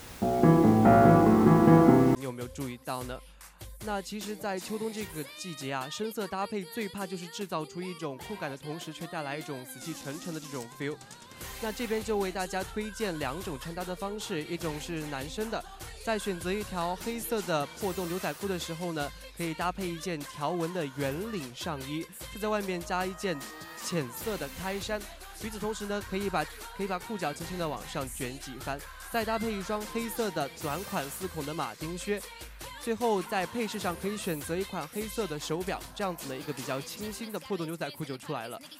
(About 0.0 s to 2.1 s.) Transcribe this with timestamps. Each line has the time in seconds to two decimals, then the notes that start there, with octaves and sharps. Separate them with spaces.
0.22 B1
0.43 E3
0.64 A2
0.85 B1
1.05 E3
1.26 A3
1.46 E3
1.67 E3
1.88 C3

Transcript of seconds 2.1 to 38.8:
你有没有注意到呢？那其实，在秋冬这个季节啊，深色搭配最怕就是制造出一种酷感的同时，却带来一种死气沉沉的这种 feel。那这边就为大家推荐两种穿搭的方式，一种是男生的。在选择一条黑色的破洞牛仔裤的时候呢，可以搭配一件条纹的圆领上衣，再在外面加一件浅色的开衫。与此同时呢，可以把可以把裤脚轻轻的往上卷几番，再搭配一双黑色的短款四孔的马丁靴。最后在配饰上可以选择一款黑色的手表，这样子呢一个比较清新的破洞牛仔裤就出来了。